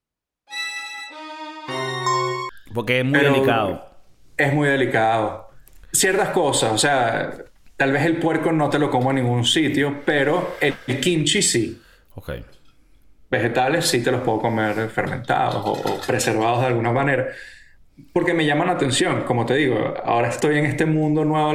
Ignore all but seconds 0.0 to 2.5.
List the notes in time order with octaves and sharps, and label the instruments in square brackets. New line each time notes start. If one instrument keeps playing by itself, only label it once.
[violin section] G#5 E6 B6
D#4
[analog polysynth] C3 F#4 A#5 [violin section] C6 A#6
[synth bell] C6 [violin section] C#6